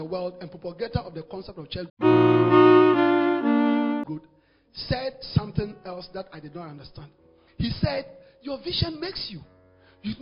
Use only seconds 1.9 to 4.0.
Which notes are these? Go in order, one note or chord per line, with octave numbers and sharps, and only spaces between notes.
A#2 F3 D#4 F#4
D#4 F#4
D4 F4
A#3 D4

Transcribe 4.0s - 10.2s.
growth, said something else that I did not understand. He said, Your vision makes you. You did